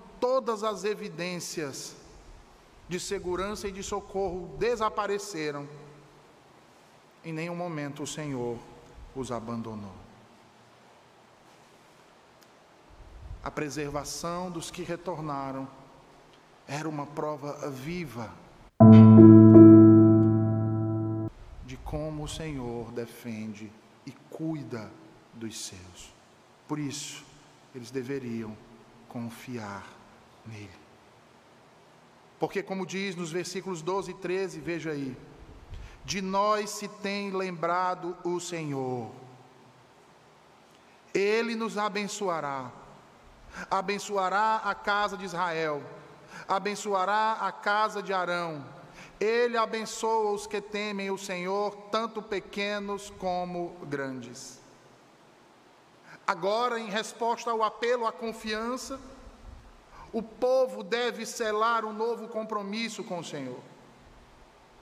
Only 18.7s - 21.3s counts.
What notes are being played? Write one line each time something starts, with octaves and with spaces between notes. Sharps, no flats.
A2
E4
E4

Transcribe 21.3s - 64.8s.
de como o Senhor defende e cuida dos seus. Por isso, eles deveriam confiar nele. Porque, como diz nos versículos 12 e 13, veja aí: de nós se tem lembrado o Senhor, Ele nos abençoará abençoará a casa de Israel, abençoará a casa de Arão. Ele abençoa os que temem o Senhor, tanto pequenos como grandes. Agora, em resposta ao apelo à confiança, o povo deve selar um novo compromisso com o Senhor.